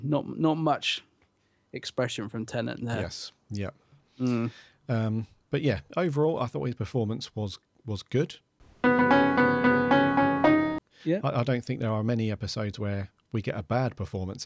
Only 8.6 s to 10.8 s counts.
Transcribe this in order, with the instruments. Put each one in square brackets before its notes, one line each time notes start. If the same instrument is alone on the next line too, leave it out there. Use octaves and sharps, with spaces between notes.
[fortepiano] B3
B3
C#4
B3
B3
C#4
C#4
D#4